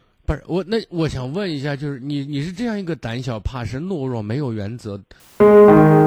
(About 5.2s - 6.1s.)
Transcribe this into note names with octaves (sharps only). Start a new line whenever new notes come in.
G#3
D#3